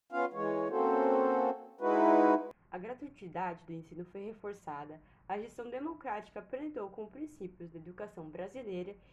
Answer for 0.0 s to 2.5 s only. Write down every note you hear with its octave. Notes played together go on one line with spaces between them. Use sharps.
B3 C#4 F4 F5
E3 G#3 C#5
A#3 C4 C#4 F#4 A4 C5
G#3 D#4 E4 F#4 B4